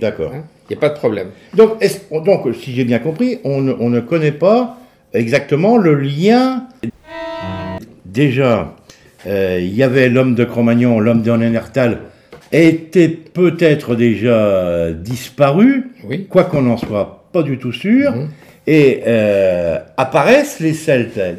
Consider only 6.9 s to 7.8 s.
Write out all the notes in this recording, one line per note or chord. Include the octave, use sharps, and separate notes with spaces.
D#4 E4
F#2 D#3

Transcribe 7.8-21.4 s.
Déjà, euh, il y avait l'homme de Cro-Magnon, l'homme de Néandertal, était peut-être déjà disparu, Oui. quoi qu'on n'en soit pas du tout sûr, Mhm. Et euh, apparaissent les Celtes.